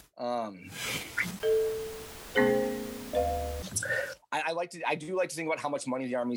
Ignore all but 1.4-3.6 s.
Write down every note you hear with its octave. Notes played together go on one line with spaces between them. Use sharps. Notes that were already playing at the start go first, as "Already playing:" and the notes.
A4 D#5
C3 A3 B3 C#4 G#4 C5
D2 B4 F5